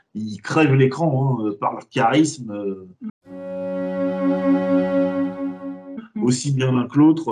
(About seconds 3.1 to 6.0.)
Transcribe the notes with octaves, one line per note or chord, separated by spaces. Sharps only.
F#3 C#4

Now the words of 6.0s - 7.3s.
aussi bien l'un que l'autre.